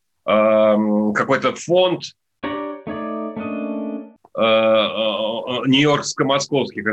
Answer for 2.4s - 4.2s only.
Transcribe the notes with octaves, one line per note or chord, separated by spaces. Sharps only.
D4 G4 C#5 D5 A#5
A3 D#4 C#5 D5
A3 A#3 C#4 D4 D#5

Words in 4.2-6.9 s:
нью-йоркско-московских.